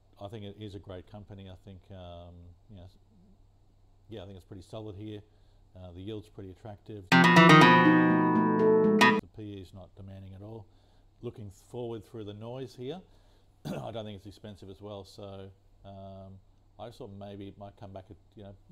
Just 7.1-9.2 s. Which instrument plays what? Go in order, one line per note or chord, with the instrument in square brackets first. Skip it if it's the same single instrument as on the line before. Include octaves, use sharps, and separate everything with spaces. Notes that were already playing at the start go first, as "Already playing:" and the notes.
[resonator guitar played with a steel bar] C3 [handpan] F3
[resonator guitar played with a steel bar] B2
[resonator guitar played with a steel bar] E3 [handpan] F3
[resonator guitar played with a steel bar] D#3
[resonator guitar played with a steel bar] B2 [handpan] C4
[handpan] D#4
A3
A3
A4
G#3
[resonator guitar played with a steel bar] B2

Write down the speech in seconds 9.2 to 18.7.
The PE is not demanding at all. Looking forward through the noise here, I don't think it's expensive as well. So um, I just thought maybe it might come back at you know